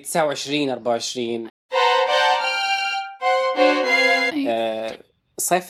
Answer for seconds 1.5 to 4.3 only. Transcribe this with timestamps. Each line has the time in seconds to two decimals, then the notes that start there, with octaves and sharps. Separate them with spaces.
1.73 B4 C5 F#5 A5 A#5
2.07 C5 D5 F#5 A5 A#5 G6
2.39 G5 F6
3.22 C5 F#5 C6
3.56 D4 F#4 C5 C#5
3.85 C4 B4 F5 G#6 C7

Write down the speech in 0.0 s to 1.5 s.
29 24